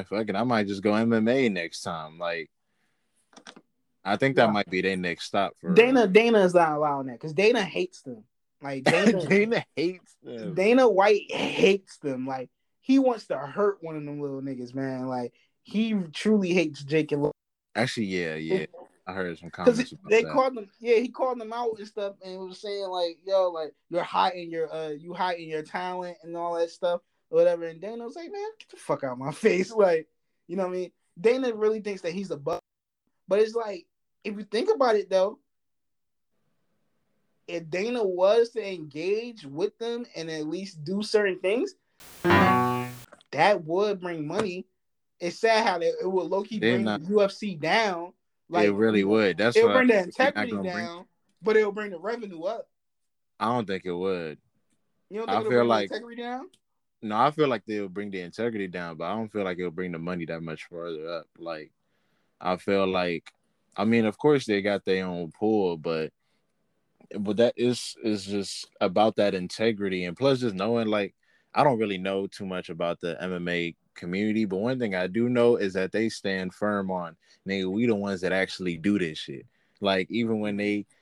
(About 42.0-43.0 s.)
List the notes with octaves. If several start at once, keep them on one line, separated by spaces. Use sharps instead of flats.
F3
G2
C3
F#3
B2